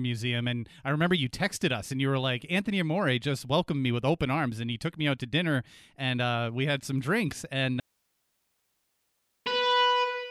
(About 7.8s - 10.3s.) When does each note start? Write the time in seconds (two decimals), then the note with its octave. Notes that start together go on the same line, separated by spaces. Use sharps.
9.47 B4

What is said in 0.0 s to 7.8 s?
Museum, and I remember you texted us, and you were like, "Anthony Amore just welcomed me with open arms, and he took me out to dinner, and uh, we had some drinks, and